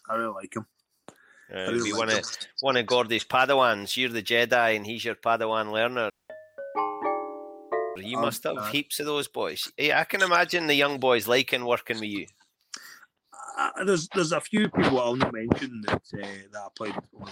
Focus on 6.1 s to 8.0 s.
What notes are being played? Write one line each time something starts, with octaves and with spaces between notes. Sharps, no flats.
D#5
C#5
D#4 G#4 G5 A5 C6
D4 E4 F#4 G#4 D5 G5
F4 F#4 A4 D5 E5 F5